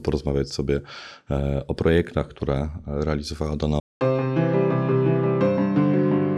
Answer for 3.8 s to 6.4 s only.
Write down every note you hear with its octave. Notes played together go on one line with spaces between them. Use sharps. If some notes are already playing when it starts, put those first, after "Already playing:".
C3 C5
C3
E3
G3
C3
C3
E3
G3
G2 C5
G2
D3
F#3
G2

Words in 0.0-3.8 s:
porozmawiać sobie e, o projektach, które realizowała dana